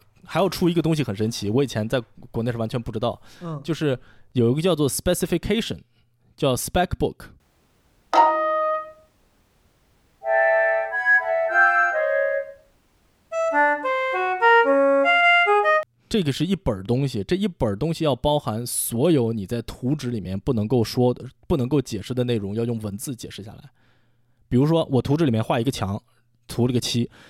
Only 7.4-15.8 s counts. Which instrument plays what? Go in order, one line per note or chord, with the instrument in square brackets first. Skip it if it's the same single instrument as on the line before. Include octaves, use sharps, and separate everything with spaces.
[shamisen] E4 F#4 A#5 [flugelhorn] D#5
[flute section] A4 D5 E5 G5
F#5 B5 G#6
A4 E5 F#5
F4 G5 E6 G6
C5 C#5 D#5
[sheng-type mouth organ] E5
D4
C5
F#4
A#4
C#4
F5
F5
G#4
D#5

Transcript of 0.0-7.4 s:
还要出一个东西很神奇，我以前在国内是完全不知道，嗯，就是 有一个叫做 specification，叫 spec book。